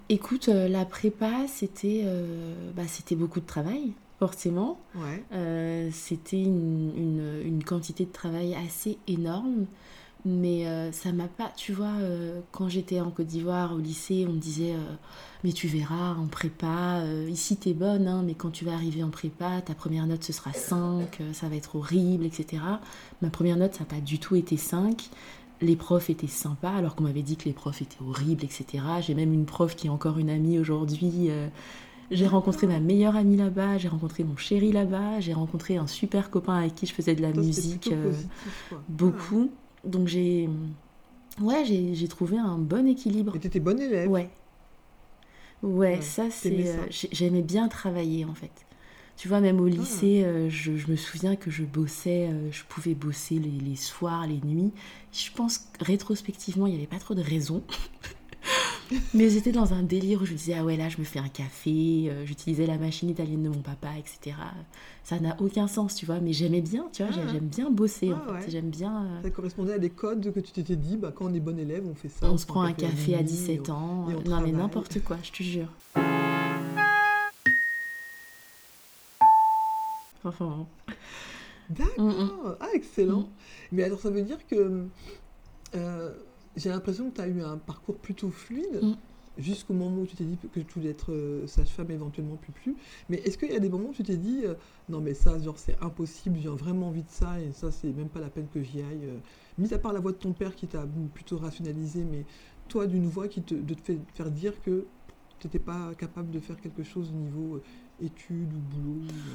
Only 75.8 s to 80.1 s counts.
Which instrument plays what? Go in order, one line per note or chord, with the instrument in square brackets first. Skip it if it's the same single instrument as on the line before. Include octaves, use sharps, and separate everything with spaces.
[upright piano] C#3 E3 F#3 [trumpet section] F4 G#4 A4
[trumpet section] G#4 G#5
[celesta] A#6
A5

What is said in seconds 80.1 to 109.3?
Enfin, D'accord. Mm, Ah, excellent. Mm. Mais alors, ça veut dire que euh, j'ai l'impression que tu as eu un parcours plutôt fluide Mm. Jusqu'au moment où tu t'es dit que tu voulais être euh, sage-femme, éventuellement plus plus. Mais est-ce qu'il y a des moments où tu t'es dit, euh, non, mais ça, genre, c'est impossible, j'ai vraiment envie de ça, et ça, c'est même pas la peine que j'y aille. euh. Mis à part la voix de ton père qui t'a plutôt rationalisé, mais toi, d'une voix qui te, de te fait- faire dire que tu n'étais pas capable de faire quelque chose au niveau études ou boulot.